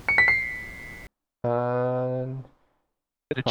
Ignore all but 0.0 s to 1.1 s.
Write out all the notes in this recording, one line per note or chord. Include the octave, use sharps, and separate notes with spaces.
C#7
B6
C7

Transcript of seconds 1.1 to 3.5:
uh, Bit of Oh.